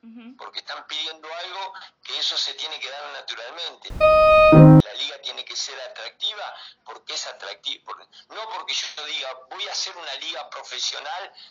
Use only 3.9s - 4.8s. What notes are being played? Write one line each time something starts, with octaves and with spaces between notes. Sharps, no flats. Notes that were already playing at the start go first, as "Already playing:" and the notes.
D#5
D#3 C4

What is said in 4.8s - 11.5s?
La liga tiene que ser atractiva porque es atractiva. No porque yo diga voy a hacer una liga profesional,